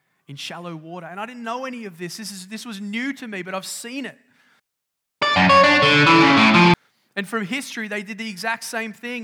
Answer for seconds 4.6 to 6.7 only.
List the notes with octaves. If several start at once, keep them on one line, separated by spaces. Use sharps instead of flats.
D5
F#2
C#5
D4
D3
E3
C#3
A2
F3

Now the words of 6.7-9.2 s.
And from history, they did the exact same thing.